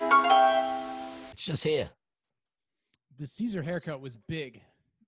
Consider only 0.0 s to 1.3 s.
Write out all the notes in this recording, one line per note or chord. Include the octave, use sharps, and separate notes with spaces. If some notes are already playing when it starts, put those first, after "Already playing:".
Already playing: C4 E4 G#4
C#6 F6
F5
E5 G5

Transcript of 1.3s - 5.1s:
It's just here. The Caesar haircut was big